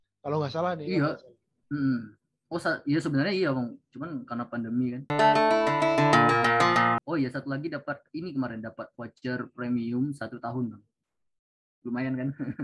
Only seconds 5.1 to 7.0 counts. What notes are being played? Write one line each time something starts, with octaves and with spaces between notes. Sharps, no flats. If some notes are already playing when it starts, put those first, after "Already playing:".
Already playing: D3
A3
A3
E4
D3
E4
D3
A#2
A#3
A#2
F3
A#2